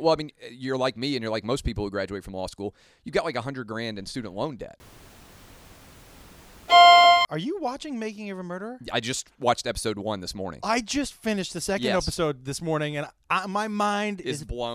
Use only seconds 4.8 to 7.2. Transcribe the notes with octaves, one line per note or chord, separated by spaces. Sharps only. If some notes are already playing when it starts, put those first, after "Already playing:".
F5 C6